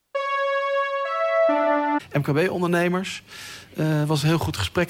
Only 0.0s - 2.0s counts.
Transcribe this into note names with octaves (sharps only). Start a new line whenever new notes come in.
C#5
E5
D4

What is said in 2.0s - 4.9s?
MKB-ondernemers. Het uh, was een heel goed gesprek.